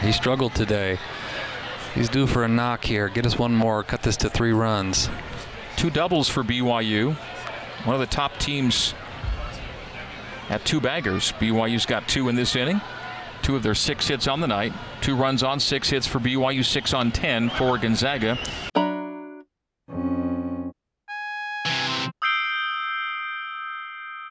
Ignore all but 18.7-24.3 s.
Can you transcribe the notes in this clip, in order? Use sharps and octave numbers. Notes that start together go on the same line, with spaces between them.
F#3 D4 E5 A#5 B5
F2 C#4
G#5
C3 E3
C4
D#6 E6 G6 C7 D7 G7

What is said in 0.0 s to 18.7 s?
He struggled today. He's due for a knock here. Get us one more. Cut this to three runs. Two doubles for BYU. One of the top teams at two baggers. BYU's got two in this inning. Two of their six hits on the night. Two runs on six hits for BYU, six on ten for Gonzaga.